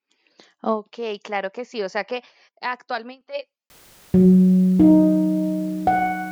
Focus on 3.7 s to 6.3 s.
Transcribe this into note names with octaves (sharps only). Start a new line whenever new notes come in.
F#3
D#4
F#5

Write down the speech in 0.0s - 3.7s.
Ok, claro que sí. O sea que actualmente